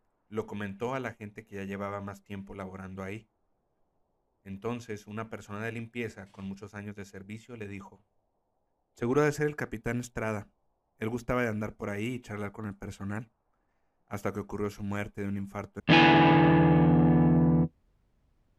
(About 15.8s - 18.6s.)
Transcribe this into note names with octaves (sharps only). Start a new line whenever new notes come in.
E2 D3 B3 E4 G#5